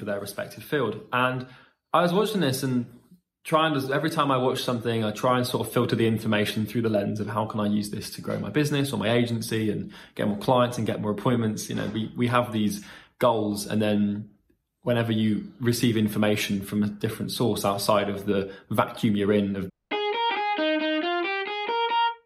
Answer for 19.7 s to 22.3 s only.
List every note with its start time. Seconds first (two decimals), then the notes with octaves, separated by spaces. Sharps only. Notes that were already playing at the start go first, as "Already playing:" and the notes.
19.93 G#4
20.15 A#4
20.31 G4
20.37 G#4
20.58 D#4
20.81 D#4
21.03 F4
21.24 G4
21.47 G#4
21.69 A#4
21.90 A#4